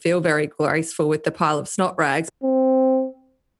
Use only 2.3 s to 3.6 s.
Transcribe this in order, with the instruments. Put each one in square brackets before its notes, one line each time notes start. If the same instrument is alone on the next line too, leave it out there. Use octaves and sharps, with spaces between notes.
[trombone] C4